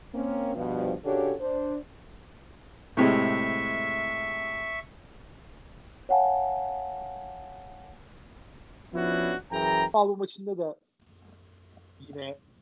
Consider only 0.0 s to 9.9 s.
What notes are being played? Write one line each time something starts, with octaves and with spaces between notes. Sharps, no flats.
A#3 C4 C#4
G2 B2 F3
C#3 D4 F#4 G4 A4 C#5
D4 C5
A2 C3 G#3 E5 C#6
C#5 F5 F#5 G#5 A5
F3 B3 C#4 D4 E4 F#4
F#2 E3 G#4 G5 A#5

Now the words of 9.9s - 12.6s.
Alba maçında da yine